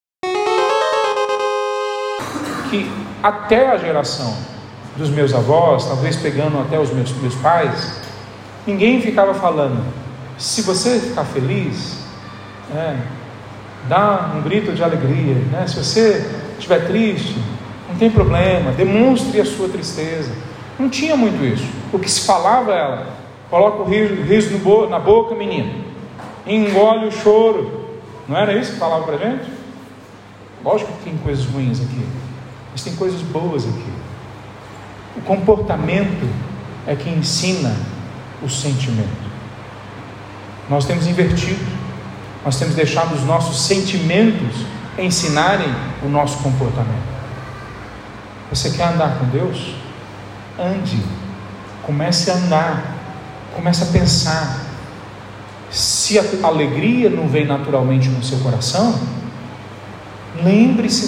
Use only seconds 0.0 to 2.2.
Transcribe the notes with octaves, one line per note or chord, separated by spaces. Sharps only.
F#4
G#4
F#4 A4
G#4 C5
A4 C#5
C5 D#5
A4 C#5
G#4 C5
G#4 C5
G#4 C5
G#4 C5